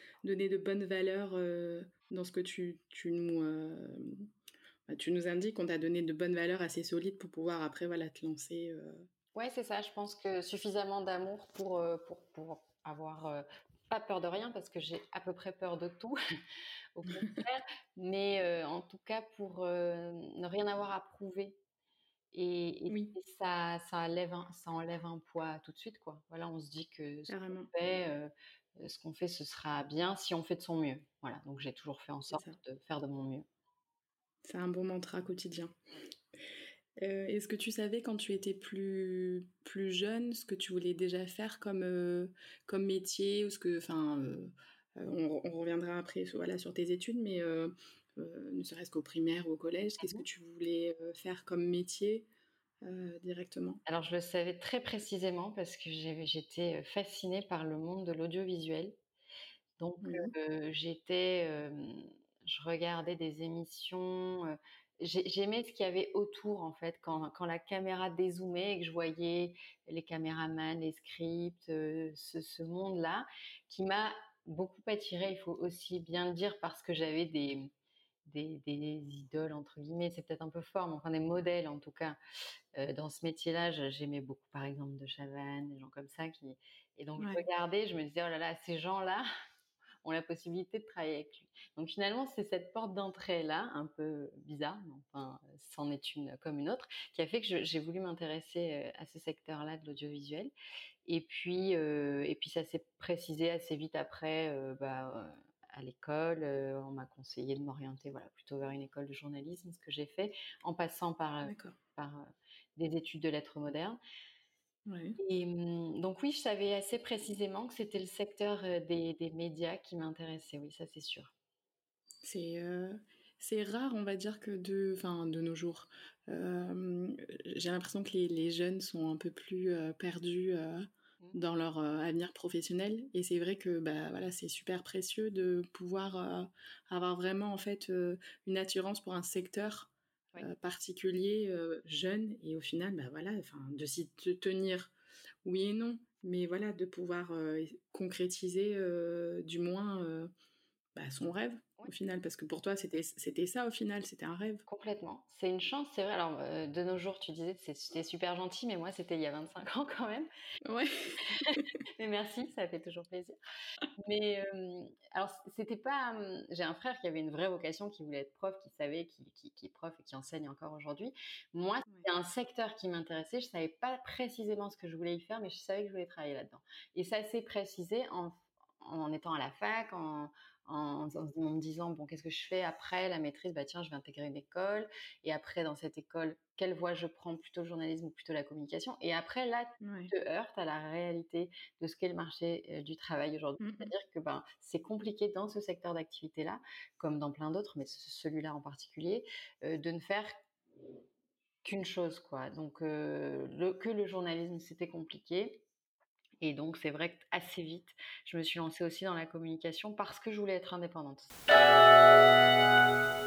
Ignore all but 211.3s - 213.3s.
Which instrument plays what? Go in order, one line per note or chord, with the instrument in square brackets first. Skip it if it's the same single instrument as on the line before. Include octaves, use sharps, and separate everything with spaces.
[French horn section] B2 G#4 [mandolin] D5 E5 G#5 [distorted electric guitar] F#5